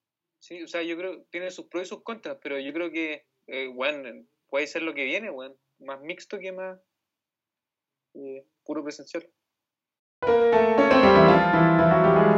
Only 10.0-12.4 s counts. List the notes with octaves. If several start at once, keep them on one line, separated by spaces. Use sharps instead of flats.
B4
A#3 A#4
A3 A4
C#4 C#5
C4 C5
G3 G4
E3 E4
F3 F4
E3 E4
E3 E4
F#3 F#4
G3 G4
G#3 G#4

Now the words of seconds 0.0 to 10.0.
Sí, o sea, yo creo que tiene sus pros y sus contras, pero yo creo que, eh, weón, puede ser lo que viene, weón. Más mixto que más eh, puro presencial.